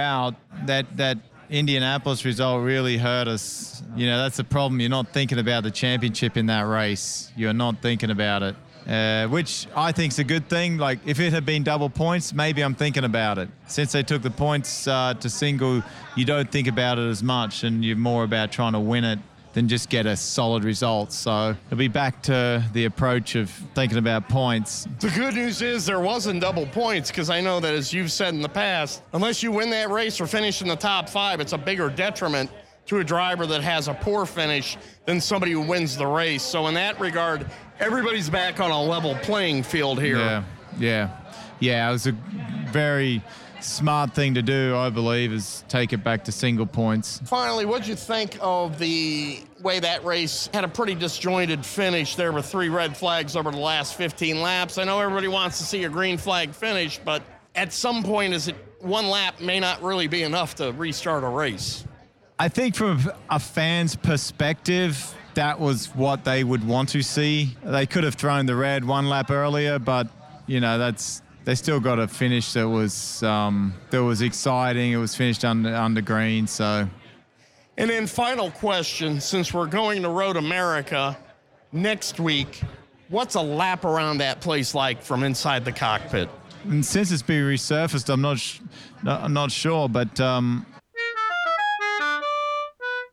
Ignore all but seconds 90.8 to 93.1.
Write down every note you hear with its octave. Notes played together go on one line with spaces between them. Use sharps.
A#4
A4
F5
E5
G#5
G#4
D4
D5
B4